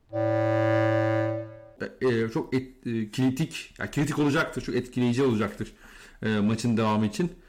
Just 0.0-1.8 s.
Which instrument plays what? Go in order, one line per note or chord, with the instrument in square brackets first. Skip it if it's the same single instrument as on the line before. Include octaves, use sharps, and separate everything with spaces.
[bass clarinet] A2 [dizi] D5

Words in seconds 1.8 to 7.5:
e, çok et, e, kritik, yani kritik olacaktır, çok etkileyici olacaktır e, maçın devamı için.